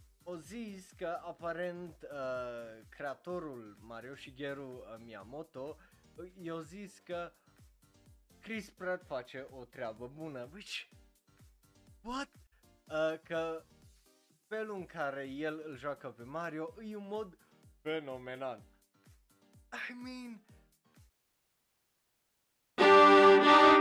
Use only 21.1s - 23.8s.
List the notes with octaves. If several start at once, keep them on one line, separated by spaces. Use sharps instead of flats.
G3 D4 G4
D4 D#4 G4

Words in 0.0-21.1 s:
o zis că aparent uh, creatorul Mario Shigeru uh, Miyamoto i-a zis că Chris Pratt face o treabă bună, which, what? Uh, că felul în care el îl joacă pe Mario e un mod fenomenal. I mean,